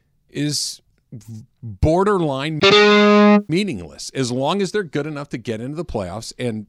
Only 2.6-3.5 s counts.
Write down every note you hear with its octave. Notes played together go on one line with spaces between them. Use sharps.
G3
G#3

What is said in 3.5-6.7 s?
meaningless as long as they're good enough to get into the playoffs and